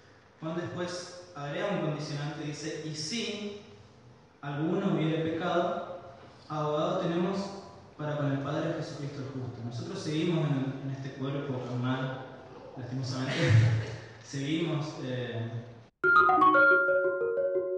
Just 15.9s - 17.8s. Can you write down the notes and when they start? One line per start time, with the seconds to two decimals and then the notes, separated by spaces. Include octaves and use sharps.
16.04 F#4 F6
16.16 F#4 D#6
16.29 F#5
16.37 D#4 C#6
16.54 C#5 F6
16.71 F#4
16.88 C#5
17.04 F#4
17.21 A#4
17.37 C#5
17.55 F#4